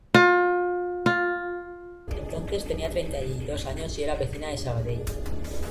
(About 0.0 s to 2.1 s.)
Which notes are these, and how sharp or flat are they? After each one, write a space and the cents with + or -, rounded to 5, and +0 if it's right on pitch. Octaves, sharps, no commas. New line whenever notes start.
F4 +30
F4 +10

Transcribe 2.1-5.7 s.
Entonces tenía 32 años y era vecina de Sabadell.